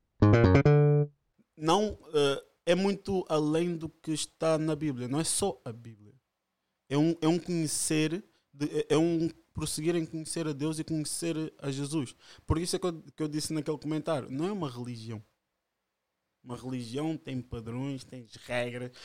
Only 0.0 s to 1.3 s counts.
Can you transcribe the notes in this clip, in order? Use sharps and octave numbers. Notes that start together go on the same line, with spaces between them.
G#2
A#2
F#2
C#3
D3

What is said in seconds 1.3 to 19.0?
não eh, é muito além do que está na Bíblia, não é só a Bíblia é um, é um conhecer, de- é um prosseguir em conhecer a Deus e conhecer a Jesus. Por isso é que eu, que eu disse naquele comentário: não é uma religião. Uma religião tem padrões, tem regras.